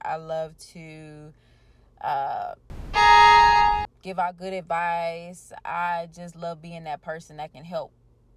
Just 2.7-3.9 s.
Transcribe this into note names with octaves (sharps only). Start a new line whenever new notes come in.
G#4 A#5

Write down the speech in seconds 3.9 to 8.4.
give out good advice. I just love being that person that can help